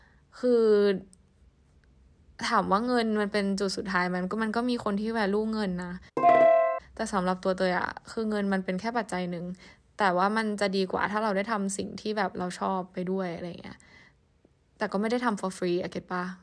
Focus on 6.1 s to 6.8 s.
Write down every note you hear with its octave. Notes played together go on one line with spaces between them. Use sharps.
C5
F5
E5
C5
E5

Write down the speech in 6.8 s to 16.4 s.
แต่สำหรับตัวเตยอะคือเงินมันเป็นแค่ปัจจัยหนึ่งแต่ว่ามันจะดีกว่าถ้าเราได้ทำสิ่งที่แบบเราชอบไปด้วยอะไรเงี้ย แต่ก็ไม่ได้ทำ for free อะเก็ตปะ